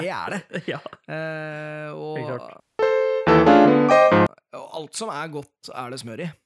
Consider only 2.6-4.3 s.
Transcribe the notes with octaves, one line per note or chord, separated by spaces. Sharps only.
A4 C5
D#2 E3 A4 E6
A3 C#4 D4 F4 G#4 F5
D3 B3
C5 D#5 G5 D6
G#2 F3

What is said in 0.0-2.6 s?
det er det. Ja. Uh, og,